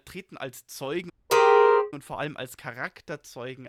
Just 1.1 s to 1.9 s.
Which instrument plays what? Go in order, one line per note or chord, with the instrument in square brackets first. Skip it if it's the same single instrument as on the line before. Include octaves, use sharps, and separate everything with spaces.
[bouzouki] G4 G#4 C5 [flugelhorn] A#4